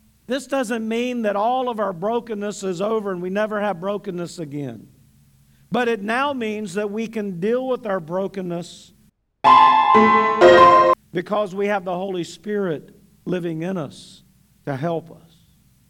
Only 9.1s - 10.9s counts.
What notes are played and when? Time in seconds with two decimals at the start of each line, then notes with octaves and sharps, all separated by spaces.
9.44 G#5 A5 B5 C6
9.94 A3
10.41 F4 C5 D#5
10.57 C6